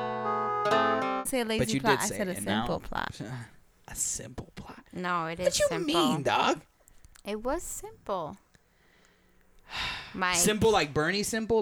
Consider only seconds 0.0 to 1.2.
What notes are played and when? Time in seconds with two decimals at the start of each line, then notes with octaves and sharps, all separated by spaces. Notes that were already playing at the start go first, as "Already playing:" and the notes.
Already playing: B2 A3 B3
0.24 G#4
0.65 G#3
0.71 A2 A3 C4
1.02 G3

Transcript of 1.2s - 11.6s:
say a lazy But you plot. did I said it. a and now- simple plot. A simple plot. no, it is What you simple. mean, dog? It was simple. My Simple like Bernie simple?